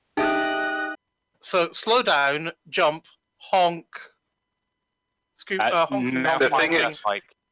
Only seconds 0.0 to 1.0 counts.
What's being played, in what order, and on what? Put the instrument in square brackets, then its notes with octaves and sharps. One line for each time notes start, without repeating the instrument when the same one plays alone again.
[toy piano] D#4 G#4 E5 [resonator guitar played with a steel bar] G4 [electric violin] D#5 F#6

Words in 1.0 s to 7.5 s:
So slow down, jump, honk, scoop. Uh, Uh, honk, now The my thing is- like